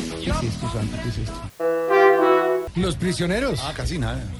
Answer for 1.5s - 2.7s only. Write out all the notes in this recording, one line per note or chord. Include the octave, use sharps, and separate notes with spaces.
E3
F4 G4
E4 F#4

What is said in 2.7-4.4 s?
Los prisioneros. Ah, casi nada.